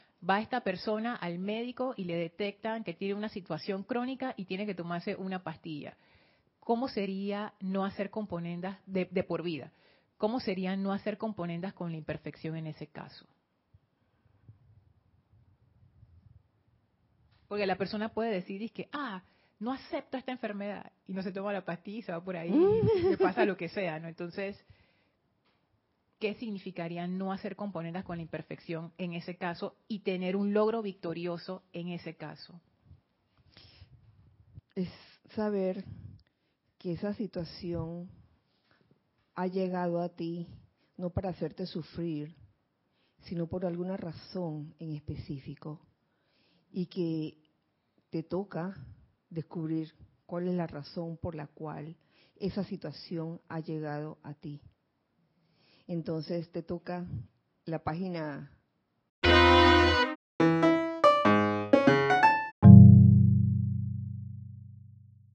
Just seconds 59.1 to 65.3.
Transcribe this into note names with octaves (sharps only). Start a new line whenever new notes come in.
E2 C4 D#4 F4 B4
E3
E4
D5
G#2
C#4
C#3
F#5
A5
G2 B2 E3 G3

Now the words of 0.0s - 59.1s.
Va esta persona al médico y le detectan que tiene una situación crónica y tiene que tomarse una pastilla. ¿Cómo sería no hacer componendas de, de por vida? ¿Cómo sería no hacer componendas con la imperfección en ese caso? Porque la persona puede decir, que, ah, no acepto esta enfermedad y no se toma la pastilla y se va por ahí y le pasa lo que sea, ¿no? Entonces, ¿qué significaría no hacer componentes con la imperfección en ese caso y tener un logro victorioso en ese caso? Es saber que esa situación ha llegado a ti no para hacerte sufrir, sino por alguna razón en específico y que te toca descubrir cuál es la razón por la cual esa situación ha llegado a ti. Entonces te toca la página